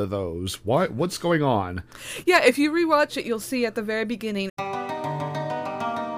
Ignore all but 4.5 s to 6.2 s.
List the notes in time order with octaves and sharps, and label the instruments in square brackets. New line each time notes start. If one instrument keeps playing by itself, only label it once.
[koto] G3
B3
D#4
D3
D3
D#4
B3
G3
A#3
D#4